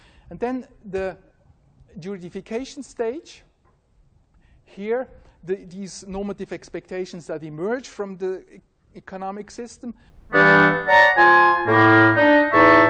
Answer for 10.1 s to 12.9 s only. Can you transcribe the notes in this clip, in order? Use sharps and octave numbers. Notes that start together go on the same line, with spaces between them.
G2 E3 G3 A3 B3 D4
C#5 D5 F#5 A5 A#5
F3 F4 C5 G#5
A2 A#3
D4 D#4
E2 A2 D#4 E5 A5 C#6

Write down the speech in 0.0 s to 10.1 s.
And then the juridification stage, here, the, these normative expectations that emerge from the economic system